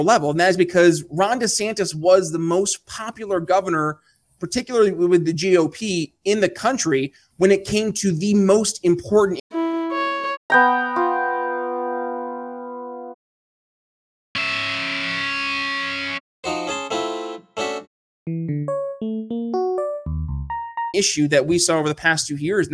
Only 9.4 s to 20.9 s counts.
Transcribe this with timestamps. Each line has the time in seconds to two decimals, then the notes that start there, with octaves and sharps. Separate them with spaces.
9.53 E4
9.92 C#5
10.50 B3 G5 A#5
10.96 F4
14.36 C#4 E5
16.44 F3 D#4 F#4 C5
16.67 C#4 G#4 A5 C6
16.91 A3 C4 E4 F4
17.57 A3 C#4 D4 F#4 E5
18.27 E3
18.49 D3
18.68 C#5
19.01 A3
19.30 A#3
19.54 F#4
19.78 D5
20.06 D#2
20.28 C#2
20.50 A#5
20.77 A#5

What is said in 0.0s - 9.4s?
level. And that is because Ron DeSantis was the most popular governor, particularly with the GOP in the country, when it came to the most important